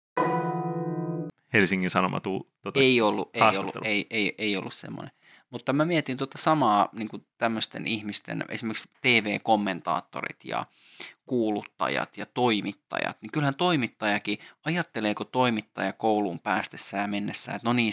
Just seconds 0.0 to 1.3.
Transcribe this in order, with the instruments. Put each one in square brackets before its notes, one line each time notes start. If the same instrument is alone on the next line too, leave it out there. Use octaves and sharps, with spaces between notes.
[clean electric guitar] D3 E3 F3 D#4 F#4 B4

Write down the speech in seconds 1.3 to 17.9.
Helsingin Sanoma tuu, tota, ei ollut, ei ollut, ei, ei, ei ollut semmoinen. Mutta mä mietin tuota samaa niin kuin tämmöisten ihmisten, esimerkiksi TV-kommentaattorit ja kuuluttajat ja toimittajat, niin kyllähän toimittajakin, ajatteleeko toimittaja kouluun päästessään ja mennessään, että no niin,